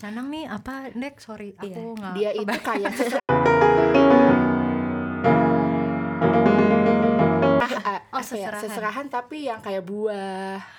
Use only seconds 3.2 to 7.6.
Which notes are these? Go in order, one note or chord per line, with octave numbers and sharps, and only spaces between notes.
E2 C#3 E3 B4
A#4
G#4
E4
C#4
B3
F#2 D#3
F#2 C#3 E3 A#3
F#2 E3 A#3
A#3
G#3
G#3
A#3
A#3
A#3
F#2 E3 A#3
C#4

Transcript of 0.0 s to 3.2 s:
Canang nih apa, Dek? Sorry, aku Iya. nggak Dia itu kayak